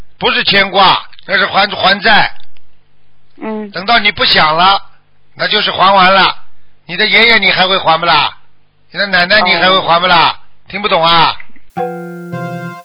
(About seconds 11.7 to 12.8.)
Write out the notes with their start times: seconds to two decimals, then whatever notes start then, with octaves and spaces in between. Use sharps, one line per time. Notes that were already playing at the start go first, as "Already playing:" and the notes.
11.77 F3 B4 F#5 G5
12.33 C3 E3 C5 F5